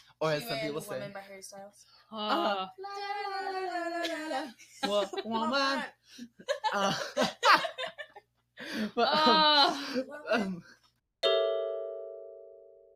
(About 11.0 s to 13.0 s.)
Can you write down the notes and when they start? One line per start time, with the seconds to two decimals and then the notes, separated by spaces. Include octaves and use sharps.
11.23 G4 A4 A#4 C#5 E5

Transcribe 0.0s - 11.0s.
Or as some people say, woman by Harry Styles. Oh, wo- woman. Uh, but, um, um,